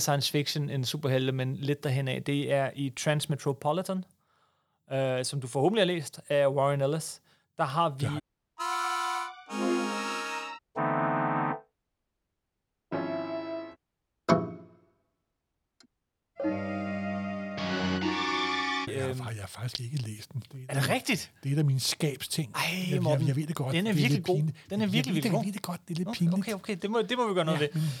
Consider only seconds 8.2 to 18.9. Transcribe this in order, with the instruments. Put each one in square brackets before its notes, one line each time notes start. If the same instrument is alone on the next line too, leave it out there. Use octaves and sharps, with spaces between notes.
[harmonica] F4 B5 E6 [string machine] F#5 D6
[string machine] G#3 C4 F4 [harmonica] C#4 D#4 A#4
[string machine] A#5 E6
[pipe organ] D3 E3 A3 B3 C4 D#4
[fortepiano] G#1 F3 C#4 [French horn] E4 [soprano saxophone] E5
[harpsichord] A#1 G2 C#3 E3 B4 C#6
[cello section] G2 D#5 F5 [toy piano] D#4 C#5
[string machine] F#2 F#6 [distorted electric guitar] D#3 C#4
[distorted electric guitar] C#4 A#5 [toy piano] D#4 F4 [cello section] F#4 [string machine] C#6 D6 A6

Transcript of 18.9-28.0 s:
jeg, øh, har, jeg har faktisk ikke læst den. Det er det rigtigt? Det er et af mine skabsting. Ej, jeg, jeg, Morten, jeg ved det godt. den er Det virkelig god. pinligt. Den er Jeg virkelig, virkelig god. Jeg ved det godt, det er lidt pinligt. okay, okay. Det må, det må vi gøre noget Ja, ved.